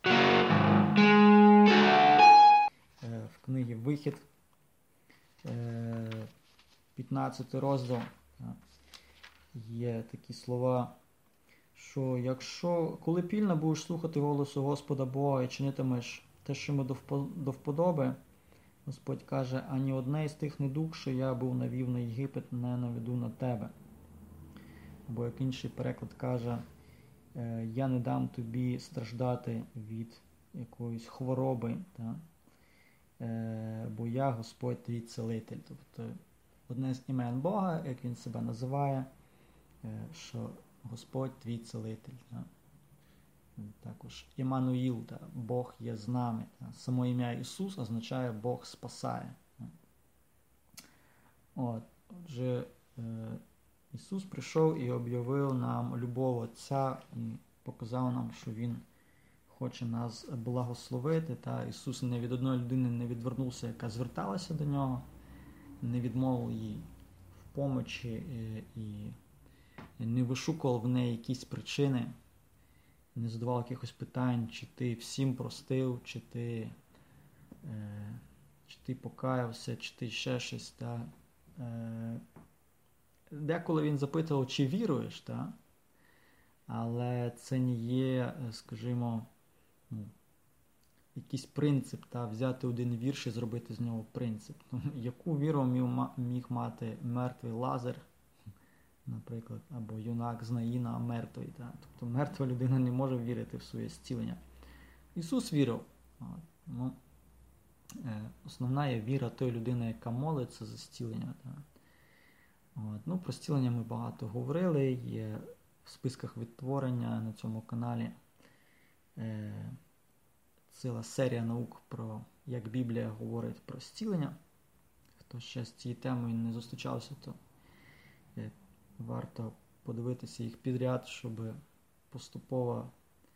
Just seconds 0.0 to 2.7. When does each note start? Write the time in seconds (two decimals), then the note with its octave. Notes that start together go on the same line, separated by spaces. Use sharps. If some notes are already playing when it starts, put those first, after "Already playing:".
0.06 F#3 A#3
0.50 D#2 G#2
0.97 G#3
1.68 F#4 A4
2.20 G#5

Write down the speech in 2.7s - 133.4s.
е, в книгі Вихід, 15 е, розділ. Є такі слова, що якщо коли пільно будеш слухати голосу Господа Бога і чинитимеш те, що йому до вподоби, Господь каже, ані одне із тих недуг, що я був навів на Єгипет, не наведу на тебе. Або як інший переклад каже, Е, я не дам тобі страждати від якоїсь хвороби, та? Е, бо я Господь твій целитель. Тобто одне з імен Бога, як він себе називає, що Господь твій целитель. Та? Також Імануїл? Бог є з нами. Та? Само ім'я Ісус означає Бог спасає. От, Отже, Ісус прийшов і об'явив нам любов Отця і показав нам, що Він хоче нас благословити. Та Ісус не від одної людини не відвернувся, яка зверталася до нього, не відмовив їй в помочі е, і не вишукував в неї якісь причини, не задавав якихось питань, чи ти всім простив, чи ти е, чи ти покаявся, чи ти ще щось. Та, е, Деколи він запитував, чи віруєш, та? але це не є, е, скажімо, ну, якийсь принцип, та? взяти один вірш і зробити з нього принцип. Яку віру міг мати мертвий лазер, наприклад, або юнак з Наїна мертвий. Та? Тобто мертва людина не може вірити в своє зцілення. Ісус вірив. Ну, основна є віра тої людини, яка молиться за зцілення. От. Ну, Про зцілення ми багато говорили, є в списках відтворення на цьому каналі е, ціла серія наук про як Біблія говорить про зцілення. Хто ще з цією темою не зустрічався, то е, варто подивитися їх підряд, щоб поступово